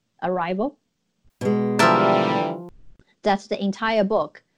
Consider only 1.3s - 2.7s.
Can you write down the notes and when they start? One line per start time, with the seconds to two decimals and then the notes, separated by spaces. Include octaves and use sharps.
1.41 B2 G#3
1.79 D3 E3 F3 G3 A#4 E5 A5